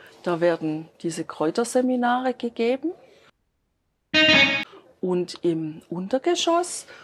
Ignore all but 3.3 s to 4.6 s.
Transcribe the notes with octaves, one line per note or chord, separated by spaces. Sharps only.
D#4
D#4
C#4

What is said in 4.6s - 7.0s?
und im Untergeschoss